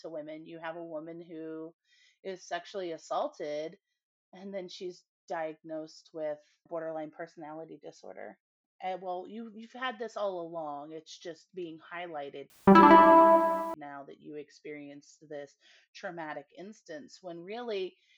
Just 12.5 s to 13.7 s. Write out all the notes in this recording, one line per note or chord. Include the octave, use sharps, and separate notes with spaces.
G3
E4
D4
E4